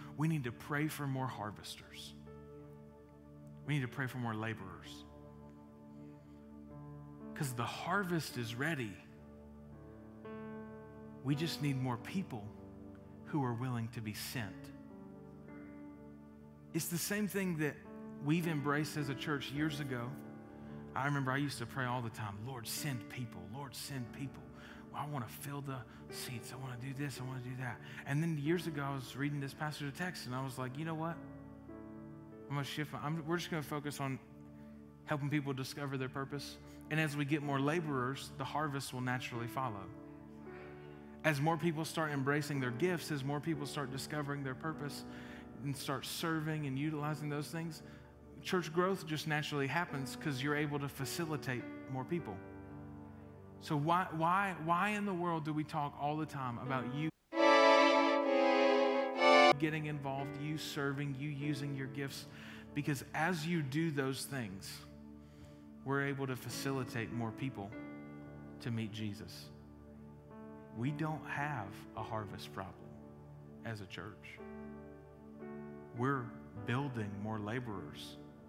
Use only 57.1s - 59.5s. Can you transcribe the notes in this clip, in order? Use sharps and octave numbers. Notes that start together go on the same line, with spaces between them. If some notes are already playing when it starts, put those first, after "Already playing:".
C#4 E4 A4 D5
C4 E4 G#4 C#5
C4 F4 A4 D5 F#5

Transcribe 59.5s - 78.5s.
getting involved, you serving, you using your gifts? Because as you do those things, we're able to facilitate more people to meet Jesus. We don't have a harvest problem as a church. We're building more laborers